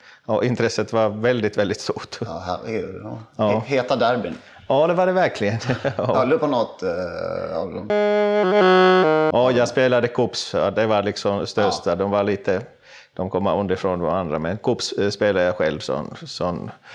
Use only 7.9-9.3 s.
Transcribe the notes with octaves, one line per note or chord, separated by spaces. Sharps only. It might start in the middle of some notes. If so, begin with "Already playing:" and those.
Already playing: G#3
F#3
G#3
F#3
D#3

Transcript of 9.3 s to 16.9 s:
Ja, jag spelade Kups. Det var liksom största. Ja. De var lite... De kom underifrån varandra, men Kups eh, spelade jag själv som, som,